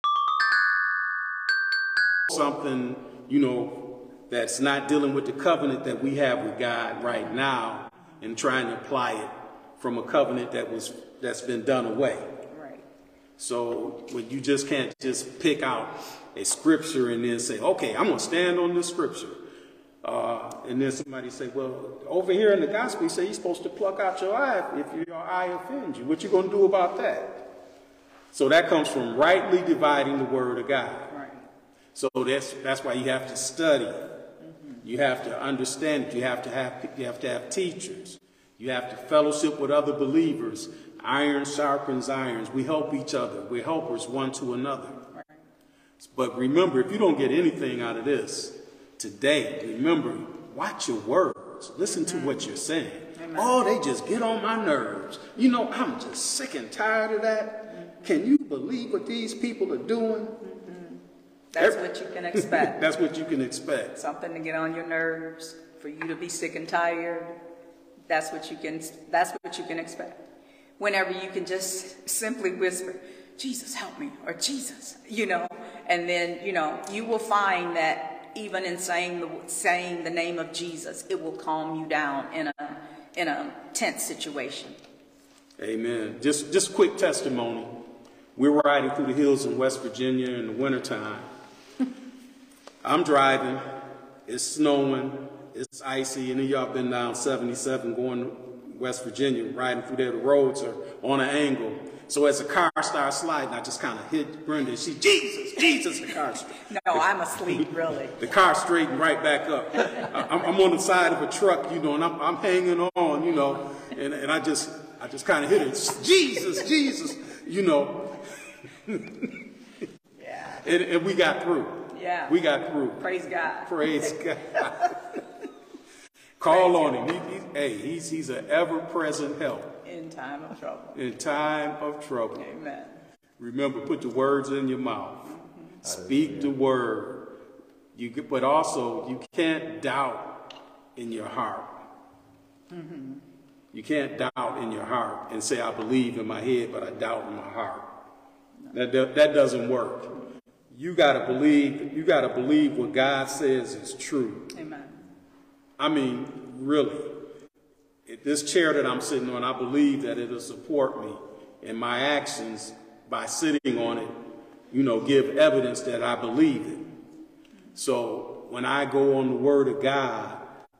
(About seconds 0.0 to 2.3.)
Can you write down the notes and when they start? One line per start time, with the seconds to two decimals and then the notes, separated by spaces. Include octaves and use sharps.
0.04 D6
0.16 C#6
0.28 D#6
0.40 G6 A6
0.52 F#6 G#6
1.49 G6
1.72 G6
1.97 F#6 G#6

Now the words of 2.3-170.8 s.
something, you know, that's not dealing with the covenant that we have with God right now and trying to apply it from a covenant that was that's been done away. Right. So when you just can't just pick out a scripture and then say, okay, I'm going to stand on this scripture. Uh, and then somebody say, well, over here in the gospel, you say you're supposed to pluck out your eye if your eye offends you. What you going to do about that? So that comes from rightly dividing the word of God. Right. So that's that's why you have to study. You have to understand it. You have to have you have to have teachers. You have to fellowship with other believers. Iron sharpens irons. We help each other. We're helpers one to another. But remember, if you don't get anything out of this today, remember, watch your words. Listen to what you're saying. Oh, they just get on my nerves. You know, I'm just sick and tired of that. Can you believe what these people are doing? Mm-hmm. That's Every- what you can expect. That's what you can expect. Something to get on your nerves, for you to be sick and tired. That's what you can, that's what you can expect. Whenever you can just simply whisper, Jesus, help me, or Jesus, you know, and then, you know, you will find that even in saying the, saying the name of Jesus, it will calm you down in a, in a tense situation. Amen. Just just quick testimony. We're riding through the hills in West Virginia in the wintertime. I'm driving. It's snowing. It's icy. Of y'all been down 77 going West Virginia, riding through there. The roads are on an angle. So as the car starts sliding, I just kind of hit Brenda. She, Jesus, Jesus, the car. No, I'm asleep, really. The car straightened right back up. I- I'm, I'm on the side of a truck, you know, and I'm, I'm hanging on, you know, and, and I just, I just kind of hit it. Jesus, Jesus, you know, Yeah. and, and we got through. Yeah. We got through. Praise God. Praise God. Call on him. He, he- hey, he's, he's an ever present help In time of trouble. in time of trouble. Amen. Remember, put the words in your mouth. Mm-hmm. Speak the word. You, but also, you can't doubt in your heart. Mm-hmm. You can't doubt in your heart and say, I believe in my head, but I doubt in my heart. That, that doesn't work. You gotta believe, you gotta believe what God says is true. Amen. I mean, really. This chair that I'm sitting on, I believe that it'll support me in my actions by sitting on it, you know, give evidence that I believe it. So when I go on the word of God